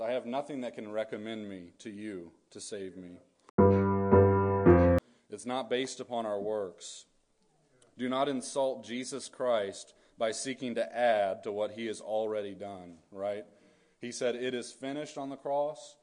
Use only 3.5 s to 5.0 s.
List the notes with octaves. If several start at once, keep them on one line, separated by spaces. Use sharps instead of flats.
G2 G3
G2 G3
F2 F3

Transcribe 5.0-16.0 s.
It's not based upon our works. Do not insult Jesus Christ by seeking to add to what he has already done, right? He said, It is finished on the cross.